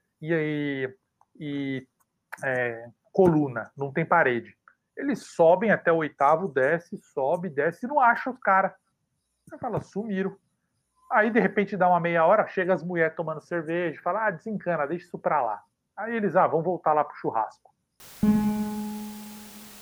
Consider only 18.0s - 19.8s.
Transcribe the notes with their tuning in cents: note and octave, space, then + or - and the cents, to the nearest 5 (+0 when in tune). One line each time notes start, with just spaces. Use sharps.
G#3 +30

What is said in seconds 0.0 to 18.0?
e, e, e é, coluna, não tem parede. Eles sobem até o oitavo, desce, sobe, desce e não acha os caras. Você fala, sumiram. Aí, de repente, dá uma meia hora, chega as mulheres tomando cerveja, fala, ah, desencana, deixa isso pra lá. Aí eles, ah, vão voltar lá pro churrasco.